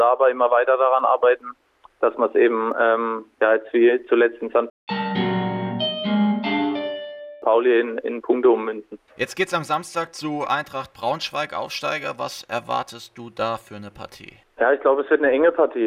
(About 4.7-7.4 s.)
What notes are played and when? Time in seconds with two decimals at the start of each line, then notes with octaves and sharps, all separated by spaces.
4.89 G3 A#4 A5
5.15 A#2 F#3 G3 A#3 C4 F#4
5.80 D#5
6.04 G3 G#3 A#3
6.44 D4 G4 G#4 F5 A5
6.75 D5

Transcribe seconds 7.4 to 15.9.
Pauli in, in Punkte ummünzen. Jetzt geht es am Samstag zu Eintracht Braunschweig, Aufsteiger. Was erwartest du da für eine Partie? Ja, ich glaube, es wird eine enge Partie.